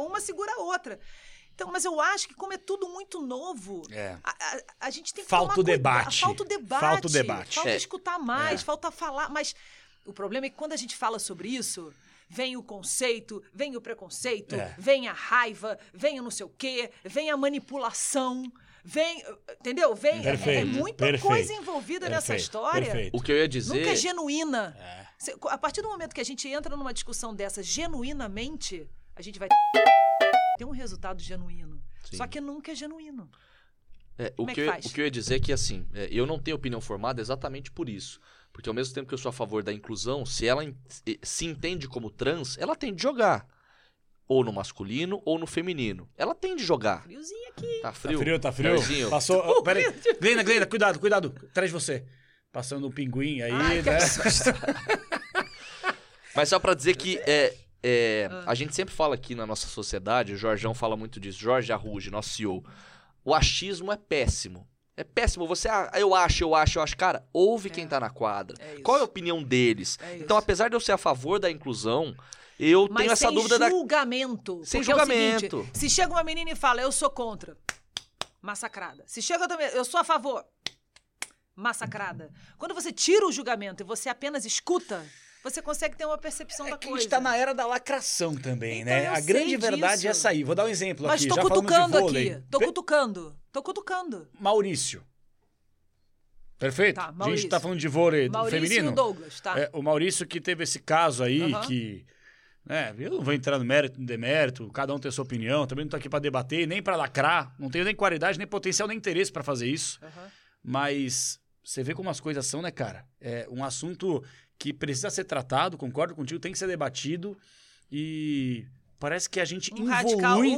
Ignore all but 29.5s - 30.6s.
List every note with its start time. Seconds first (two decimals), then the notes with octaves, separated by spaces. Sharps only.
29.51 G#5
29.74 G#4 A4 E5
29.86 E5 G5
30.20 G4 D5 E5
30.33 F#5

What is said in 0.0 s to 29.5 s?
Uma segura a outra. Então, mas eu acho que como é tudo muito novo, é. a, a, a, gente tem que falta tomar o debate. Falta o debate. Falta o debate. Falta é. escutar mais, é. falta falar. Mas o problema é que quando a gente fala sobre isso, vem o conceito, vem o preconceito, É. vem a raiva, vem o não sei o quê, vem a manipulação. Vem, entendeu? Vem, é- é, Perfeito, muita perfeito, coisa envolvida nessa perfeito, história. perfeito. O que eu ia dizer. Nunca é genuína. É. A partir do momento que a gente entra numa discussão dessa genuinamente, a gente vai